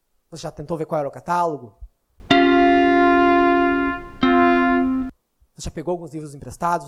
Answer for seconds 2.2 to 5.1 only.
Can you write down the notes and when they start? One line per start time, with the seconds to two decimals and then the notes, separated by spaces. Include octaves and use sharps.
2.31 C#4 F4 G4 F5
4.23 C4 F4